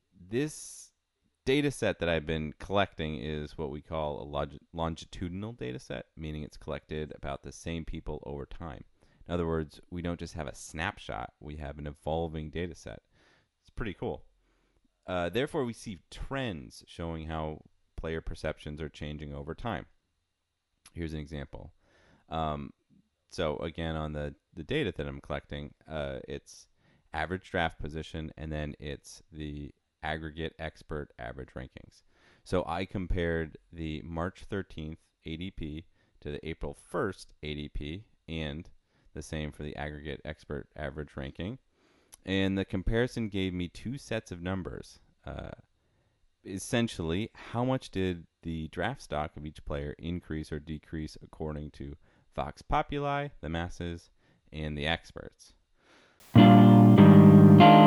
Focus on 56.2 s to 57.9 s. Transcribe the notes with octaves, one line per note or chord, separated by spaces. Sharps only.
A#2 G3 D4 F4
G#2 D#3 G3 D4
D#3 G#3 D4 F4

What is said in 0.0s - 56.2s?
this data set that I've been collecting is what we call a log- longitudinal data set, meaning it's collected about the same people over time. In other words, we don't just have a snapshot, we have an evolving data set. It's pretty cool. Uh, therefore, we see trends showing how player perceptions are changing over time. Here's an example. Um, so again, on the the data that I'm collecting, uh, it's average draft position, and then it's the aggregate expert average rankings. So I compared the March 13th ADP to the April 1st ADP, and the same for the aggregate expert average ranking. And the comparison gave me two sets of numbers. Uh, essentially, how much did the draft stock of each player increase or decrease according to Vox Populi, the masses, and the experts?